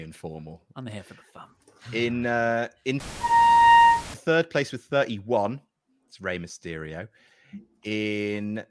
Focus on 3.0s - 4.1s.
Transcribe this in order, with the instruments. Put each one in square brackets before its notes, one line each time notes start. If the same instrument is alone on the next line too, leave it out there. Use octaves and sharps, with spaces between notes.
[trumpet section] A#5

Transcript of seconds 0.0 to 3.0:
informal. I'm here for the fun. In uh, in